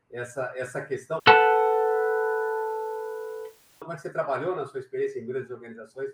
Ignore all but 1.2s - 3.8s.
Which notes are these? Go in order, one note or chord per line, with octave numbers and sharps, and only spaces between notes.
A4 B4 F#5 A5